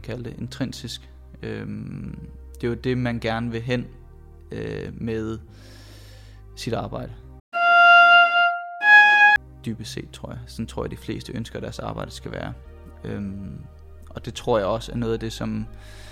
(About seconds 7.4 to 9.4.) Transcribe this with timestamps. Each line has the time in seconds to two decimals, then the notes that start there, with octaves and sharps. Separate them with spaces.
7.58 F5
8.84 G#5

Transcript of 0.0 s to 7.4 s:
kalde det, intrinsisk. Øh, det er jo det, man gerne vil hen øh, med sit arbejde,